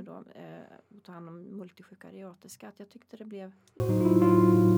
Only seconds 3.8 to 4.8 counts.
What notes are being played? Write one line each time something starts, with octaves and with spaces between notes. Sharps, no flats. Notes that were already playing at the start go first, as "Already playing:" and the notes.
Already playing: A2 F#4 C5
F#3 D#4
F4
E4
F#3 F4
A2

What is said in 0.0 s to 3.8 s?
då, eh, och ta hand om multisjuka ariatiska, att jag tyckte det blev